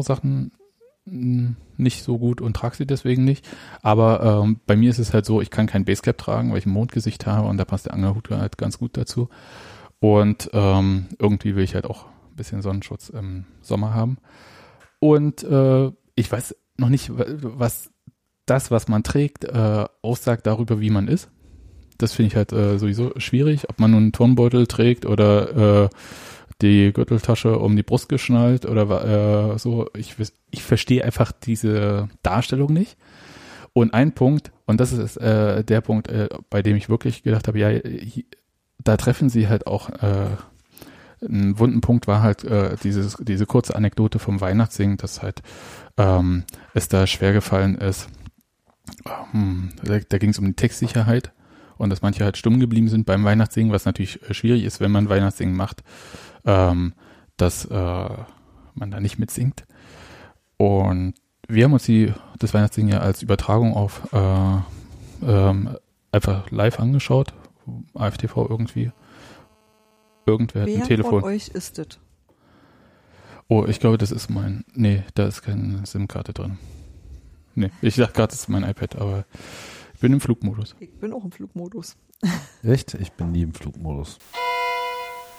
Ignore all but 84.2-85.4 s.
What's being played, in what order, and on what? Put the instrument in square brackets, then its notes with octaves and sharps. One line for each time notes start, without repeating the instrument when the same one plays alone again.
[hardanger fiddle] B4 F5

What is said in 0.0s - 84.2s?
Sachen nicht so gut und trage sie deswegen nicht. Aber ähm, bei mir ist es halt so, ich kann kein Basecap tragen, weil ich ein Mondgesicht habe und da passt der Anglerhut halt ganz gut dazu. Und ähm, irgendwie will ich halt auch ein bisschen Sonnenschutz im Sommer haben. Und äh, ich weiß noch nicht, was das, was man trägt, äh, aussagt darüber, wie man ist. Das finde ich halt äh, sowieso schwierig, ob man nun einen Turnbeutel trägt oder äh, die Gürteltasche um die Brust geschnallt oder äh, so. Ich, ich verstehe einfach diese Darstellung nicht. Und ein Punkt, und das ist äh, der Punkt, äh, bei dem ich wirklich gedacht habe, ja, da treffen sie halt auch äh, ein wunden Punkt war halt äh, dieses, diese kurze Anekdote vom Weihnachtssingen, dass halt ähm, es da schwer gefallen ist. Ähm, da da ging es um die Textsicherheit und dass manche halt stumm geblieben sind beim Weihnachtssingen, was natürlich äh, schwierig ist, wenn man Weihnachtssingen macht, ähm, dass äh, man da nicht mitsingt. Und wir haben uns die, das Weihnachtssingen ja als Übertragung auf äh, ähm, einfach live angeschaut, AFTV irgendwie. Irgendwer Wer hat ein Telefon. von euch ist es? Oh, ich glaube, das ist mein. Nee, da ist keine SIM-Karte drin. Nee, ich dachte gerade, das ist mein iPad, aber ich bin im Flugmodus. Ich bin auch im Flugmodus. Echt? Ich bin nie im Flugmodus.